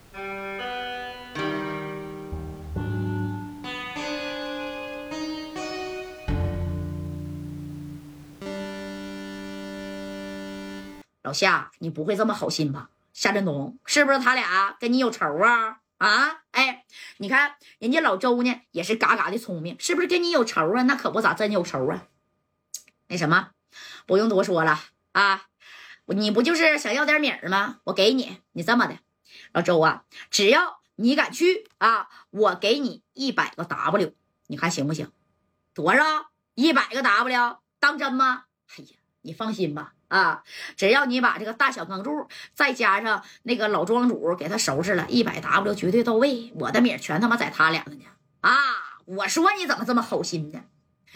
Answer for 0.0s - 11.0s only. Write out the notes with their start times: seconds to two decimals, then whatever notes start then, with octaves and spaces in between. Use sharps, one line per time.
0.14 G3
0.59 B3
1.35 D#3 G3
2.32 D#2
2.76 G#2 F#3 D4
3.64 B3
3.96 D4 G#4 C5
5.11 D#4
5.56 F#4 D#5 F#5
6.28 F2 D3
8.42 G3 D4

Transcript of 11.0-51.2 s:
老夏，你不会这么好心吧？夏振东是不是他俩跟你有仇啊？啊？哎，你看人家老周呢，也是嘎嘎的聪明，是不是跟你有仇啊？那可不咋，真有仇啊。那什么，不用多说了啊，你不就是想要点米儿吗？我给你，你这么的，老周啊，只要你敢去啊，我给你一百个 W，你看行不行？多少？一百个 W，当真吗？哎呀，你放心吧。啊！只要你把这个大小钢柱，再加上那个老庄主给他收拾了，一百 W 绝对到位。我的米全他妈在他俩那呢！啊！我说你怎么这么好心呢？